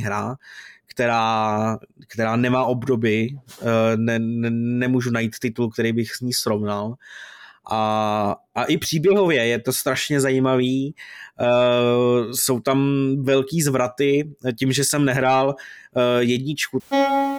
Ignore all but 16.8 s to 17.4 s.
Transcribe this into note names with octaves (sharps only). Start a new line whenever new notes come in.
C#4